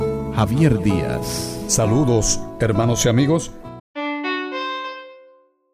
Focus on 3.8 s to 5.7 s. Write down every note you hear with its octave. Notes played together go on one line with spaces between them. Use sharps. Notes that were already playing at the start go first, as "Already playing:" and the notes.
D4
F#4
C5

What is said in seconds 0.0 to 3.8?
Javier Díaz. Saludos hermanos y amigos,